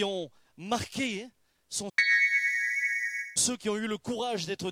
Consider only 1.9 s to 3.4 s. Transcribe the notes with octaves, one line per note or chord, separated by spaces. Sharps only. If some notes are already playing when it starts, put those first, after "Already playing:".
G#6 A#6 B6 C#7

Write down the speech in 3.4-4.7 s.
ceux qui ont eu le courage d'être